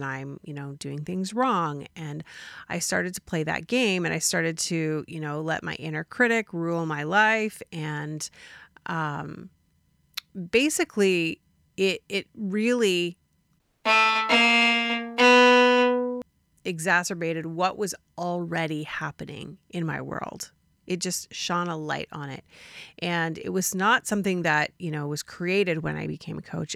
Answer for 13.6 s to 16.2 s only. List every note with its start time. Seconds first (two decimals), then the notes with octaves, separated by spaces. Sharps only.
13.86 A3
14.29 A#3
15.18 B3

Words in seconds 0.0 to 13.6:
I'm, you know, doing things wrong. And I started to play that game and I started to, you know, let my inner critic rule my life. And um, basically, it, it really